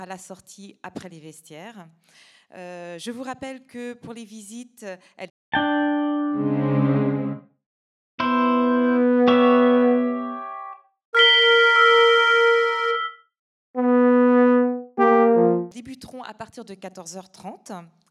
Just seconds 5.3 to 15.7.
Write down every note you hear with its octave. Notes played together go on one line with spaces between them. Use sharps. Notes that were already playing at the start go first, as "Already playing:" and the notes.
D4 G5 A5
C#3 G#3 C4
B3 E4 C5
G4 C#5 E5
A#4 F6 B6 G7
E6
B3
A#3 G4
F3